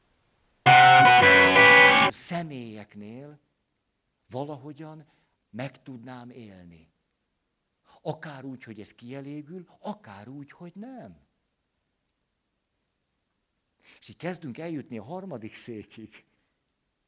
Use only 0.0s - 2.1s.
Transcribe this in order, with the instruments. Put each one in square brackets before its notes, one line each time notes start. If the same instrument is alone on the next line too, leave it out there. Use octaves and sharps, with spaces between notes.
[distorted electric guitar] C3 [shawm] F#5
[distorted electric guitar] F#4 B4
[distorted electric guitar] F#2 [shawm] B4
[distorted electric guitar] C#4 G4 [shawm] B4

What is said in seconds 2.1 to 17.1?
személyeknél valahogyan meg tudnám élni. Akár úgy, hogy ez kielégül, akár úgy, hogy nem. És így kezdünk eljutni a harmadik székig,